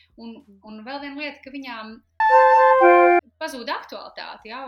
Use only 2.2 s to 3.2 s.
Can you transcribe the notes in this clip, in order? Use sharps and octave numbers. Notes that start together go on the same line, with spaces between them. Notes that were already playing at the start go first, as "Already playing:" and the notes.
Already playing: A5
C5
C5
F4 G5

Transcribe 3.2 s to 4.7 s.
pazūd aktualitāte, ja?